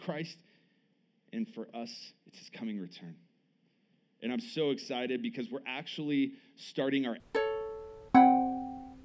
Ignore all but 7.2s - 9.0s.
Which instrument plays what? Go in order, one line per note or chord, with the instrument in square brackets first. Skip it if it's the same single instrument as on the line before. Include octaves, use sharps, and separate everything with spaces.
[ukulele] A4 C#5
[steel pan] C4 [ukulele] F#5 G5